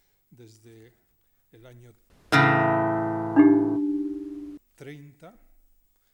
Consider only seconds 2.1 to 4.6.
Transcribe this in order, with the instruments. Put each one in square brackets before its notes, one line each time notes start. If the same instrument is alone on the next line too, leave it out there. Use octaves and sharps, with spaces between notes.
[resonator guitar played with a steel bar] A2 C#3 E3
[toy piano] D4 D#4 G4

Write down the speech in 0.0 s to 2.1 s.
desde el año